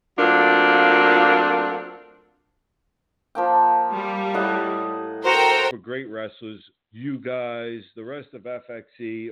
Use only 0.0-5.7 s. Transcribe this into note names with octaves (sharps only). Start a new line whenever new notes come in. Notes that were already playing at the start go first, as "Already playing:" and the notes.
F#3 A3 A#3 C4 D4 F4
F3 A#3 G5
G3
A2 D#5 F#5
F#4 A4 A#4 C5 G5 A#5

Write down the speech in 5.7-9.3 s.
of great wrestlers, you guys, the rest of FXE,